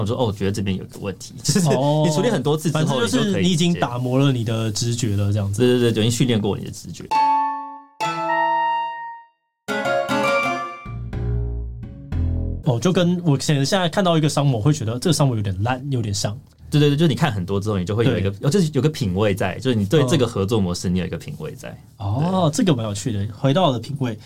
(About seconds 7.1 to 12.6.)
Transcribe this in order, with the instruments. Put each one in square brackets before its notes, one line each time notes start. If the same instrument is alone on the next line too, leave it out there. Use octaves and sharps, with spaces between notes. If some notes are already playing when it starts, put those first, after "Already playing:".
[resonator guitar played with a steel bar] C#4 A5
E3 E5 A5
[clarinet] A#5
[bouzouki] G#3 A3 C#4
F4 C#5 D#5
G#3 C#4 D4
[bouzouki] A#3 A#4 C#5 [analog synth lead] D6
[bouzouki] C4 F4
[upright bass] A#1
A#1
C#3
E1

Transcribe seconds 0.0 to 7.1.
我说哦，我觉得这边有个问题，就是你处理很多次之后，就是你已经打磨了你的直觉了，这样子。对对对，已经训练过你的直觉。